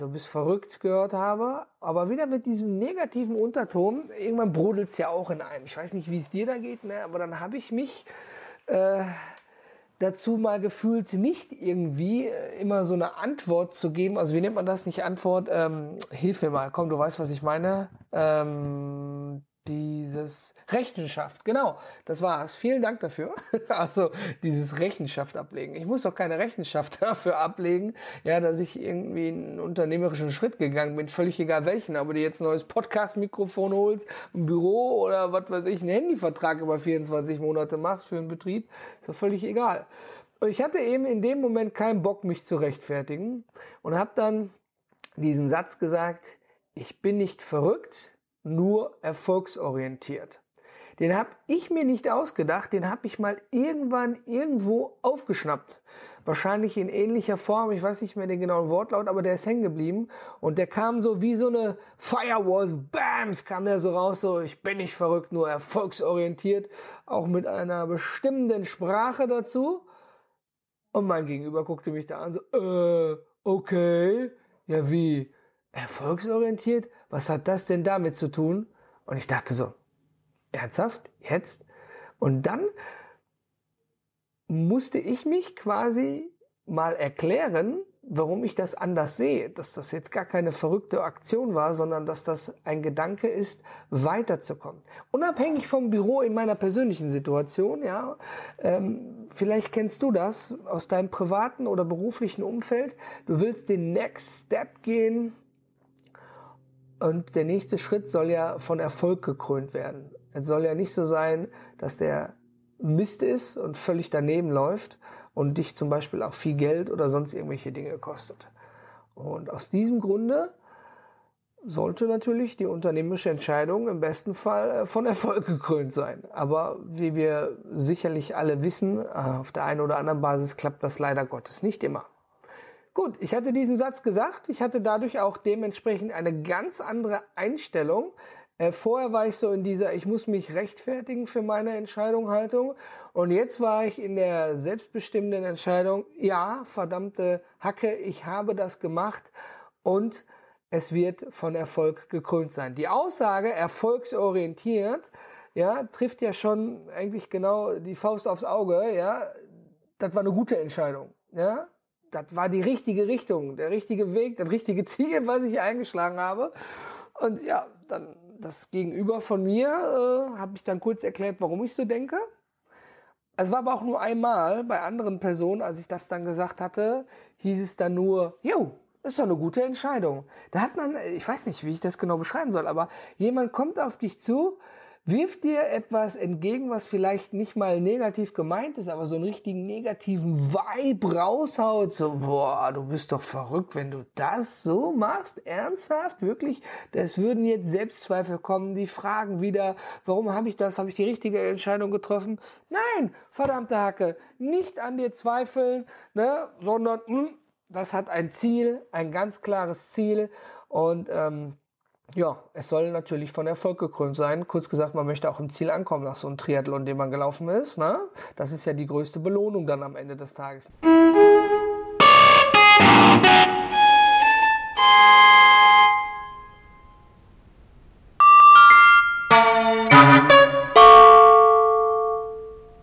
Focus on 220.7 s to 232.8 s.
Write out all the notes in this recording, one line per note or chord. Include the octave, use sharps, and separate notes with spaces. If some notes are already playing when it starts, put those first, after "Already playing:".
E4
G#4
C#5 D5
G#4
G2 A#2
F#4 G#5
G#5
A5
G#4 C6
D6
D6
F6
C7
A3
C3
C#5
A4 F5 C#6 D6